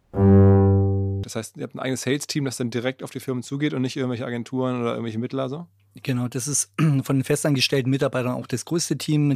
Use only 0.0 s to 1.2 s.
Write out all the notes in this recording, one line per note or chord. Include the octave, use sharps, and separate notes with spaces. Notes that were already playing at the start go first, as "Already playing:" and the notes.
G2